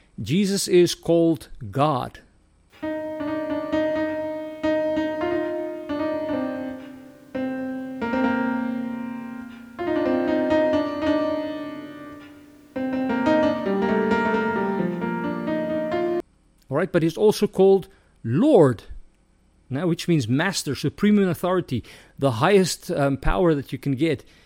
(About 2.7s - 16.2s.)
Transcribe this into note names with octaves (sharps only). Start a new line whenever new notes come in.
D#4
D4
D#4
D4
D#4
D#4
D#4
D#4
F4
D#4
D4
D#4
D4
C4
C4
A#3
C4
A#3
F4
D#4
D4
C4
D#4
D#4
D4
D#4
D4
C4
C4
A#3
D#4
D4
G3
A#3
A3
A#3
A3
A#3
G3
F3
A#3
D4
D#4
D#4
F4